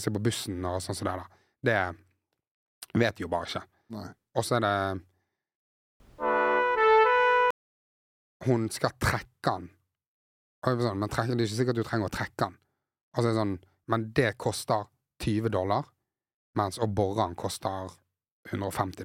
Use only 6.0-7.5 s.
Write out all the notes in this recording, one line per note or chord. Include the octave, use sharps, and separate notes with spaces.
A3 D4 F#4 B4
A4
B4